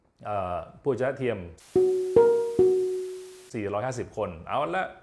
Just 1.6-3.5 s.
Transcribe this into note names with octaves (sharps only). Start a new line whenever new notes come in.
F#4
A#4
F#4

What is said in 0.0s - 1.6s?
ผู้ชนะเทียม